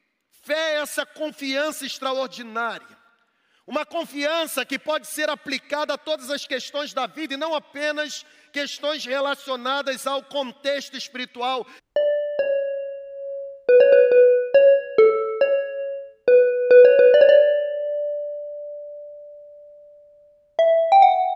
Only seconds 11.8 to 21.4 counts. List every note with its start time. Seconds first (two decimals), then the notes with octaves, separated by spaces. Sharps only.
11.96 D5
12.39 C#5
13.69 B4
13.80 C#5
13.92 B4
14.12 B4
14.54 C#5
14.98 A4
15.41 C#5
16.28 B4
16.71 B4
16.85 C#5
16.99 B4
17.14 D5
17.21 C#5
17.29 D5
20.59 E5
20.92 G5
21.02 F#5